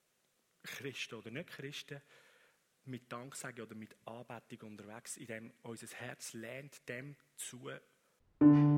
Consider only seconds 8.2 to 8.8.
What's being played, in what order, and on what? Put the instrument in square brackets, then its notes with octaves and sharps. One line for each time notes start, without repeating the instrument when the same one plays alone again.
[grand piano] D3